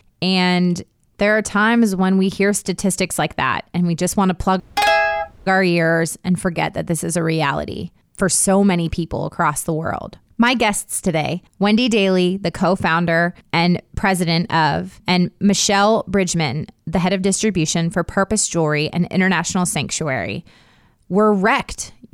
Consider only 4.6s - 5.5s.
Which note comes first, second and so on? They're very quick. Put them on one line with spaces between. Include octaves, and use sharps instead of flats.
G#4 G#5 E5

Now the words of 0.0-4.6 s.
And there are times when we hear statistics like that and we just want to plug